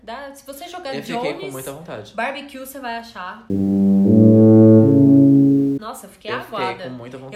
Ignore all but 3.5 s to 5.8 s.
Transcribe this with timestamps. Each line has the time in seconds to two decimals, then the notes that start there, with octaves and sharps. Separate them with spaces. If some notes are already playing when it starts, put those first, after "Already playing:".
Already playing: G2
4.06 A2
4.83 C#3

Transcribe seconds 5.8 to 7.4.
Nossa, eu fiquei Eu aguada. fiquei com muita vontade.